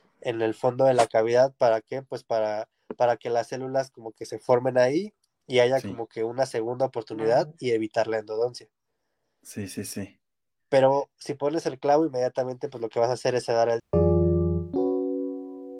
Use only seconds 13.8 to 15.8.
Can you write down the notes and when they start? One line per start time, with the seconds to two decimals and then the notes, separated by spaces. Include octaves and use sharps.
13.93 F2 E3 F#3 F4 G#4 D5
14.74 C#4 F#4 B4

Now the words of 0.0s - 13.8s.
en el fondo de la cavidad, ¿para qué? Pues para, para que las células como que se formen ahí y haya Sí. como que una segunda oportunidad y evitar la endodoncia. Sí, sí, sí. Pero si pones el clavo, inmediatamente pues lo que vas a hacer es sedar el